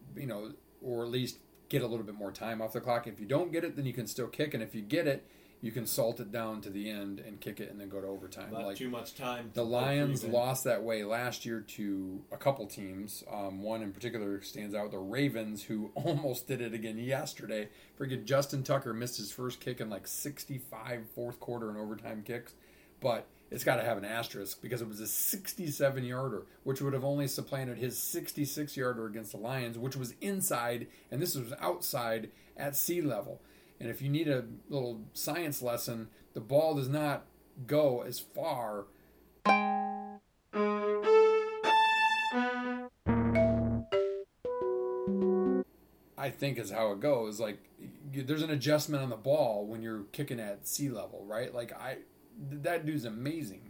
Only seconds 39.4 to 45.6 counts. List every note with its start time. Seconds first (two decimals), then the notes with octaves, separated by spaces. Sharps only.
39.45 G#3 G5
40.54 G#3
41.01 A4
41.64 A5
42.33 B3
43.06 D1 A2 A#3
43.35 E5
43.92 G4 D5
44.45 B4
44.61 F#4
45.07 G3
45.22 F#4
45.46 C4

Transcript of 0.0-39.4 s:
You know, or at least get a little bit more time off the clock. If you don't get it, then you can still kick, and if you get it, you can salt it down to the end and kick it and then go to overtime. Not like too much time. the Lions lost that way last year to a couple teams. Um, one in particular stands out: the Ravens, who almost did it again yesterday. Forget Justin Tucker missed his first kick in like 65 fourth quarter and overtime kicks, but it's got to have an asterisk because it was a 67 yarder, which would have only supplanted his 66 yarder against the Lions, which was inside, and this was outside at sea level. And if you need a little science lesson, the ball does not go as far.